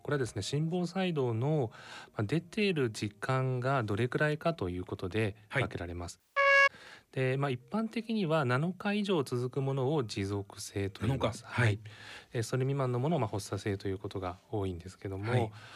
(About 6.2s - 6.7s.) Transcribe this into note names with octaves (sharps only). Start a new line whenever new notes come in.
C#5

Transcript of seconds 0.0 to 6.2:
これはですね心房細動の、まあ、出ている時間がどれくらいかということで分けられます。